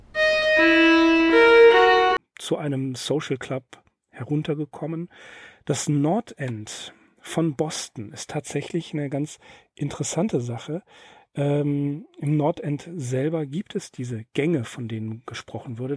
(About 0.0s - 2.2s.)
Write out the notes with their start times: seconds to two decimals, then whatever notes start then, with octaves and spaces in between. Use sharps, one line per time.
0.16 D#5
0.56 E4
1.31 A#4
1.71 F#4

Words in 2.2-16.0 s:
zu einem Social Club heruntergekommen. Das Nordend von Boston ist tatsächlich eine ganz interessante Sache. Ähm, Im Nordend selber gibt es diese Gänge, von denen gesprochen wurde.